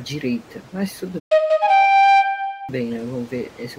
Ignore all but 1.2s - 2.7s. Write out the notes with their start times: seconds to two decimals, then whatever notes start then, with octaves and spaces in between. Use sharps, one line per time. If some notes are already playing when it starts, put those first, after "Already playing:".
1.31 D#5
1.50 D#5
1.62 G#5
1.69 G5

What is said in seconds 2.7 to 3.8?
bem, né? Vamos ver. Essa